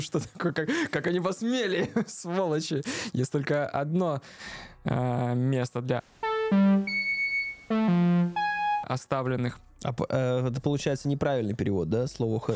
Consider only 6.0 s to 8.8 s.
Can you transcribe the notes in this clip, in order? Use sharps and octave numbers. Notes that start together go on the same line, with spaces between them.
A4
G3
C#7
A3
F3
G#5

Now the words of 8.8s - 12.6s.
оставленных. А э, это получается неправильный перевод, да, слово